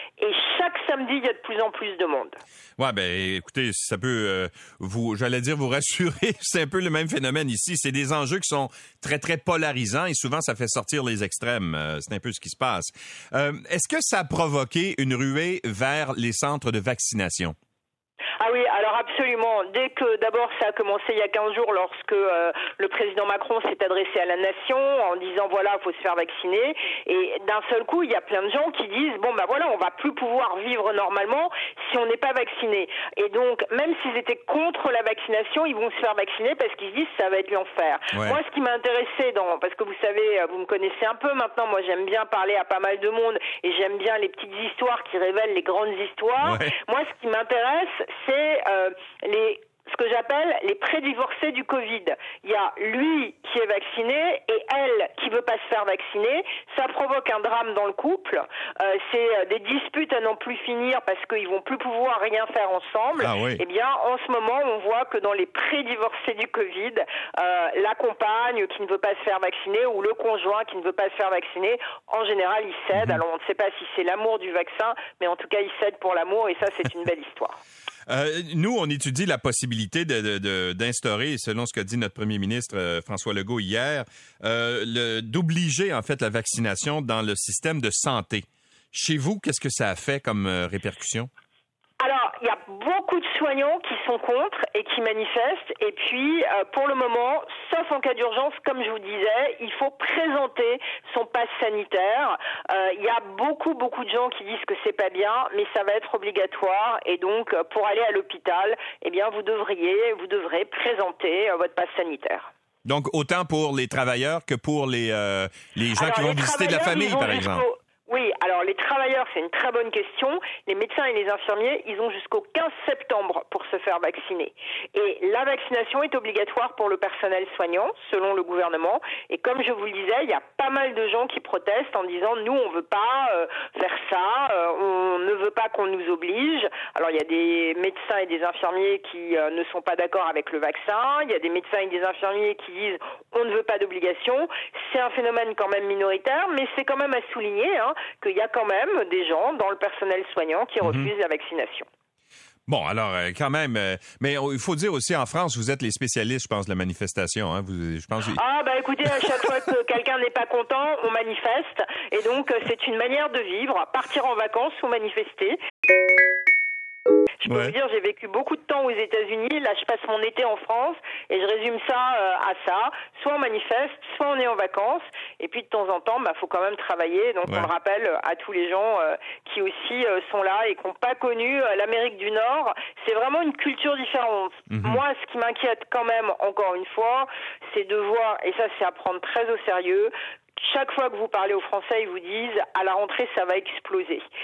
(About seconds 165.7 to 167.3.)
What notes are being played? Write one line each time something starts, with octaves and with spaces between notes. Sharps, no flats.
D#7
F#4 C#5 A#6 C#7
C#7
G#6 B6
A#6 C#7
D#4 G#4 B4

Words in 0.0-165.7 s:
et chaque samedi, il y a de plus en plus de monde. Ouais, ben écoutez, ça peut euh, vous, j'allais dire vous rassurer, c'est un peu le même phénomène ici. C'est des enjeux qui sont très très polarisants et souvent ça fait sortir les extrêmes. Euh, c'est un peu ce qui se passe. Euh, est-ce que ça a provoqué une ruée vers les centres de vaccination? Ah oui, alors absolument. Dès que d'abord ça a commencé il y a 15 jours lorsque euh, le président Macron s'est adressé à la nation en disant voilà, il faut se faire vacciner et d'un seul coup, il y a plein de gens qui disent bon bah voilà, on va plus pouvoir vivre normalement si on n'est pas vacciné. Et donc même s'ils étaient contre la vaccination, ils vont se faire vacciner parce qu'ils se disent ça va être l'enfer. Moi ce qui m'a intéressé dans parce que vous savez, vous me connaissez un peu maintenant, moi j'aime bien parler à pas mal de monde et j'aime bien les petites histoires qui révèlent les grandes histoires. Moi ce qui m'intéresse, c'est euh, les ce que j'appelle les prédivorcés du Covid. Il y a lui qui est vacciné et elle qui veut pas se faire vacciner. Ça provoque un drame dans le couple. Euh, c'est euh, des disputes à n'en plus finir parce qu'ils vont plus pouvoir rien faire ensemble. Ah Eh bien, en ce moment, on voit que dans les prédivorcés du Covid, euh, la compagne qui ne veut pas se faire vacciner ou le conjoint qui ne veut pas se faire vacciner, en général, il cède. Mhm. Alors, on ne sait pas si c'est l'amour du vaccin, mais en tout cas, il cède pour l'amour et ça, c'est une belle histoire. Euh, nous, on étudie la possibilité d'instaurer, de, de, selon ce qu'a dit notre premier ministre euh, François Legault hier, euh, d'obliger en fait la vaccination dans le système de santé. Chez vous, qu'est-ce que ça a fait comme euh, répercussion? Il y a beaucoup de soignants qui sont contre et qui manifestent. Et puis, euh, pour le moment, sauf en cas d'urgence, comme je vous disais, il faut présenter son passe sanitaire. Euh, Il y a beaucoup, beaucoup de gens qui disent que c'est pas bien, mais ça va être obligatoire. Et donc, euh, pour aller à l'hôpital, eh bien, vous devriez, vous devrez présenter euh, votre passe sanitaire. Donc, autant pour les travailleurs que pour les, euh, les gens Alors, qui vont visiter de la famille, par exemple. Oui, alors les travailleurs, c'est une très bonne question. Les médecins et les infirmiers, ils ont jusqu'au 15 septembre pour se faire vacciner. Et la vaccination est obligatoire pour le personnel soignant, selon le gouvernement. Et comme je vous le disais, il y a pas mal de gens qui protestent en disant nous, on veut pas euh, faire ça, euh, on ne veut pas qu'on nous oblige. Alors il y a des médecins et des infirmiers qui euh, ne sont pas d'accord avec le vaccin. Il y a des médecins et des infirmiers qui disent on ne veut pas d'obligation. C'est un phénomène quand même minoritaire, mais c'est quand même à souligner hein, qu'il y a quand même des gens dans le personnel soignant qui refusent la vaccination. Bon, alors euh, quand même, euh, mais il faut dire aussi en France, vous êtes les spécialistes, je pense, de la manifestation. Hein, vous, je pense. Ah bah écoutez, à chaque fois que quelqu'un n'est pas content, on manifeste. Et donc euh, c'est une manière de vivre. Partir en vacances ou manifester.